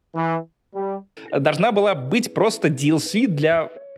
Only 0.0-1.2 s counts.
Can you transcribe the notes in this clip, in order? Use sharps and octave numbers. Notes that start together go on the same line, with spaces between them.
E3
G3